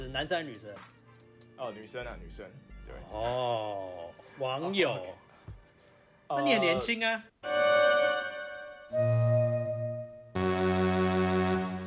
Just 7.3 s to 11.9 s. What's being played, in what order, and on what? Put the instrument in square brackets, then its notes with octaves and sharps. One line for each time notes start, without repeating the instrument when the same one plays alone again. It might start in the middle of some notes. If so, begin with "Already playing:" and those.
[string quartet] C#5 D5 F#5 F#6 G6
[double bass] A#2 [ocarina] D#5
[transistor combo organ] F#2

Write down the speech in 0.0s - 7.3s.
是男生还是女生？哦，女生啊，女生。对哦，网友。那你很年轻啊？